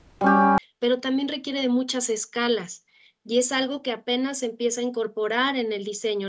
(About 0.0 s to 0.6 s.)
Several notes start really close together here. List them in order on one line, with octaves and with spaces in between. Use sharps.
G3 C#4 G4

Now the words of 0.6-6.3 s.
pero también requiere de muchas escalas. Y es algo que apenas se empieza a incorporar en el diseño.